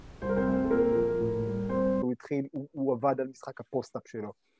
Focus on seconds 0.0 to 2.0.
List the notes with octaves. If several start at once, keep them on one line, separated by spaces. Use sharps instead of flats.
C2 C5
A#4
C4 C5
A3
A4
A#2 A#3 A#4
F3
A2
G3
G3 C4 C5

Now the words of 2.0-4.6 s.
הוא התחיל, הוא, הוא עבד על משחק ה post-up שלו.